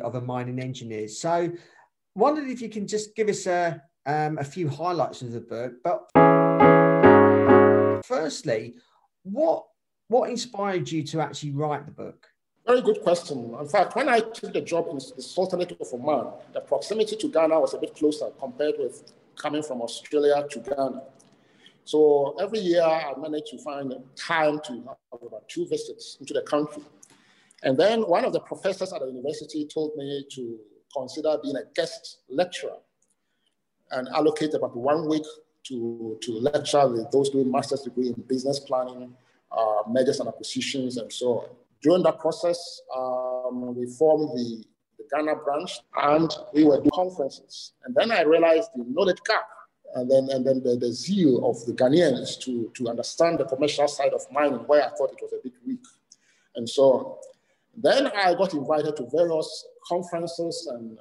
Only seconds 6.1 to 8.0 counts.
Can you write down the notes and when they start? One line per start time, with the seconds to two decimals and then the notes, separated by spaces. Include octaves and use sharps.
6.15 E3 C#4 G#4
6.60 E3 C#4 G#4
7.03 G#2 G#3 C#4 F#4
7.47 G#2 G#3 C#4 F#4